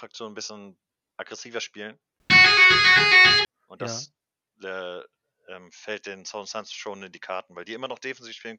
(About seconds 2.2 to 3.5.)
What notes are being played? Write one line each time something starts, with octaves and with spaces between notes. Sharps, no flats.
F#4
G#4
F#4
G#4
F#4
G#4
F#4
G#4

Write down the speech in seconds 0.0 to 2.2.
Fraktionen ein bisschen aggressiver spielen.